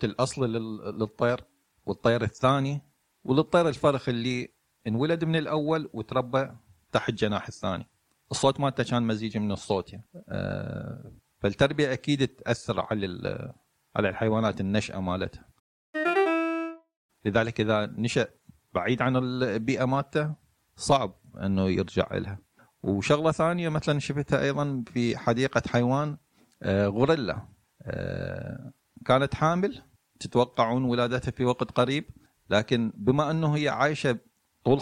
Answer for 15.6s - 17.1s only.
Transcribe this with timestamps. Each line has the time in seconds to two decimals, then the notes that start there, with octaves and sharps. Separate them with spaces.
15.94 D#4
16.05 F4
16.15 G4
16.26 E4